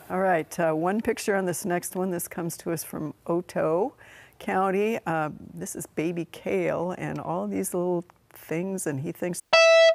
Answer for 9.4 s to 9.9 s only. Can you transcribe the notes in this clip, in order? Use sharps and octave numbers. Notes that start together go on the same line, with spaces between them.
E5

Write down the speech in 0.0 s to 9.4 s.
All right, uh, one picture on this next one. This comes to us from Otoe County. Uh, this is baby kale and all these little things, and he thinks